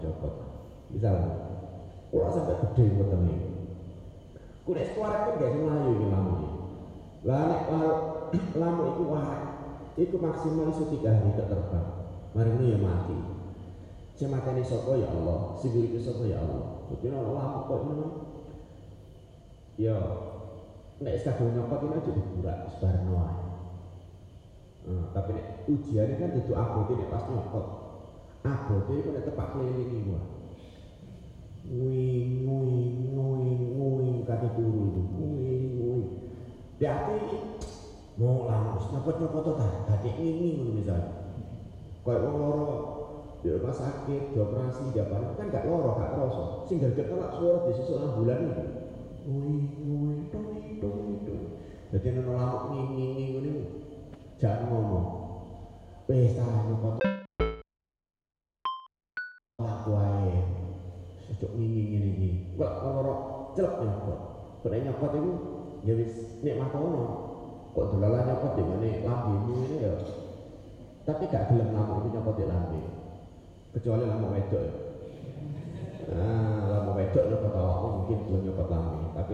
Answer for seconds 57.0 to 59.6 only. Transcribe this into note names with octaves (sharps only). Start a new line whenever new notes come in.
G3 C5
A1 A4
C6
F#6